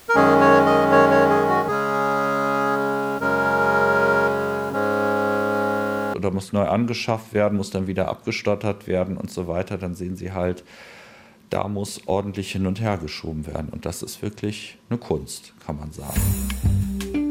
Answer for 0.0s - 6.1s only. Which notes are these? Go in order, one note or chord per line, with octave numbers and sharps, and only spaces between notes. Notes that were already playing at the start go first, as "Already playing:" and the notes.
A#4
F#2 D#3 G#3 C#4 G#4
C#5
D#5
C#5
C#5
G#4
F#4
C#3 G#3 C#4 G#4
F#2 C#3 G#3 C#4 A#4
G#2 G#3 C#4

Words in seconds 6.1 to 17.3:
oder muss neu angeschafft werden, muss dann wieder abgestottert werden und so weiter, dann sehen Sie halt, da muss ordentlich hin und her geschoben werden. Und das ist wirklich eine Kunst, kann man sagen.